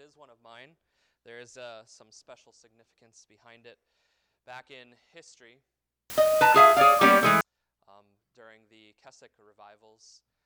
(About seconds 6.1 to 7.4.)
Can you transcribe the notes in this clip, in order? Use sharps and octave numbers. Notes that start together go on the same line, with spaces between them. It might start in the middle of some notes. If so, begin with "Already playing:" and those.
D#5
B4 A5 A#5
F4 G#4 E5 F5
G#4 C#5 D5 F5
G3 A#3 B3 C#4 G4 D5
E3 G#3 A3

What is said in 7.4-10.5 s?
um, during the Keswick revivals,